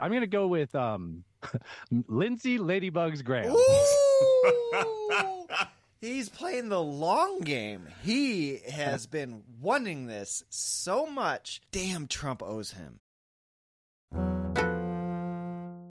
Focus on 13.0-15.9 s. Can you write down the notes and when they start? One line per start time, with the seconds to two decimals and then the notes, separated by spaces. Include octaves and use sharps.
14.11 E2 F#3
14.56 F3 B3 F#4 A4